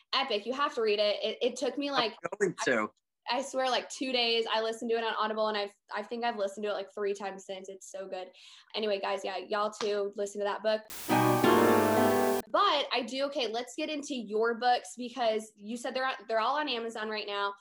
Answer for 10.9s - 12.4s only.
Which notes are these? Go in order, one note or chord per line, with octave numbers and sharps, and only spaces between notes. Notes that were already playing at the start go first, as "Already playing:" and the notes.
B2 G3 B3 D#4 F#4 G#5
G#2 G3 A3 A#3 F4 F#4
B3 G4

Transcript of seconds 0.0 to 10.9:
epic. You have to read it. It, it took me like, I'm going to. I swear, like two days, I listened to it on Audible, and I've I think I've listened to it like three times since. It's so good. Anyway, guys, yeah, y'all too listen to that book.